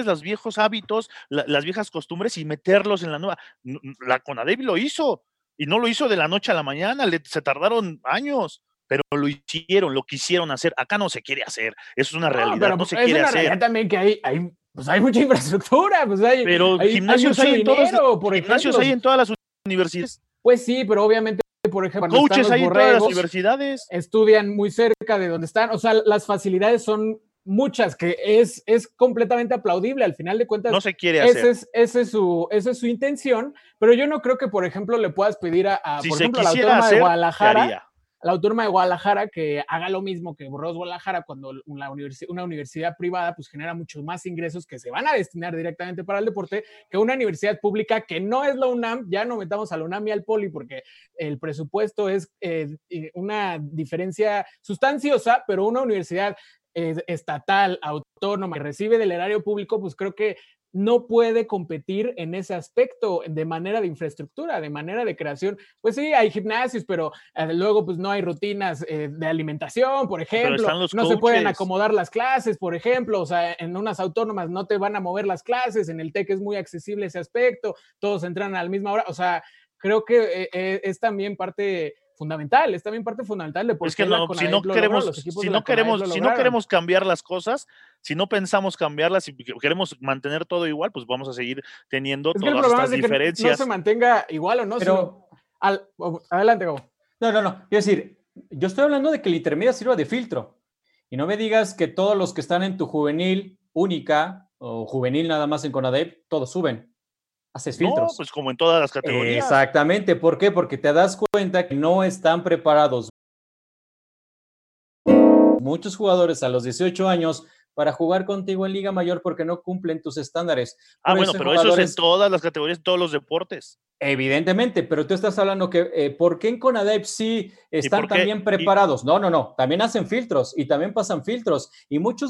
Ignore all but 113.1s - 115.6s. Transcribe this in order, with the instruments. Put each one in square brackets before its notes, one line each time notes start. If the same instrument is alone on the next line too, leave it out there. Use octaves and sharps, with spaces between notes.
[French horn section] A3 D#4 [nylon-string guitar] B3 C#4 C5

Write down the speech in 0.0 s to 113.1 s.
los viejos hábitos, las viejas costumbres y meterlos en la nueva. La Conadevi lo hizo y no lo hizo de la noche a la mañana, se tardaron años, pero lo hicieron, lo quisieron hacer. Acá no se quiere hacer, eso es una realidad, no, se es quiere una hacer. también que hay, hay, pues hay mucha infraestructura, pues hay, pero gimnasios hay, en todas, por gimnasios hay en todas las universidades. Pues sí, pero obviamente por ejemplo, coaches hay en todas las universidades. Estudian muy cerca de donde están, o sea, las facilidades son muchas, que es, es completamente aplaudible. Al final de cuentas, no se quiere hacer. Es, esa, es su, esa es su intención, pero yo no creo que, por ejemplo, le puedas pedir a, por ejemplo, a la Autónoma de Guadalajara. La Autónoma de Guadalajara que haga lo mismo que Borros Guadalajara cuando una, universidad privada pues genera muchos más ingresos que se van a destinar directamente para el deporte que una universidad pública que no es la UNAM, ya no metamos a la UNAM y al Poli porque el presupuesto es eh, una diferencia sustanciosa, pero una universidad estatal, autónoma, que recibe del erario público, pues creo que no puede competir en ese aspecto de manera de infraestructura, de manera de creación. Pues sí, hay gimnasios, pero eh, luego pues no hay rutinas eh, de alimentación, por ejemplo. No se pueden acomodar las clases, por ejemplo. O sea, en unas autónomas no te van a mover las clases, en el TEC es muy accesible ese aspecto, todos entran a la misma hora. O sea, creo que eh, es también parte fundamental, es también parte fundamental de por es que si no queremos, si no queremos, si no queremos cambiar las cosas, si no pensamos cambiarlas y queremos mantener todo igual, pues vamos a seguir teniendo todas estas diferencias. no se mantenga igual o no, Pero, al, adelante, Gabo. No, no, no. Quiero decir, yo estoy hablando de que la intermedia sirva de filtro. Y no me digas que todos los que están en tu juvenil única o juvenil nada más en Conadep, todos suben haces filtros. No, pues como en todas las categorías. Exactamente. ¿Por qué? Porque te das cuenta que no están preparados